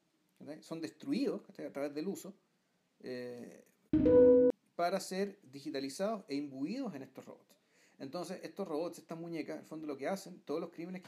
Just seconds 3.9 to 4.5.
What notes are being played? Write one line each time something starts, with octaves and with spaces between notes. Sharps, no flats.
D#4
C4
B4